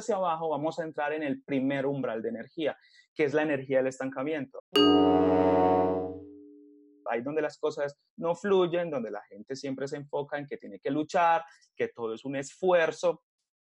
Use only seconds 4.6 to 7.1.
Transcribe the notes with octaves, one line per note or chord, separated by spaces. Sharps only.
F#2 D3 E3 F#3 D4 G#4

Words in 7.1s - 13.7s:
Ahí donde las cosas no fluyen, donde la gente siempre se enfoca en que tiene que luchar, que todo es un esfuerzo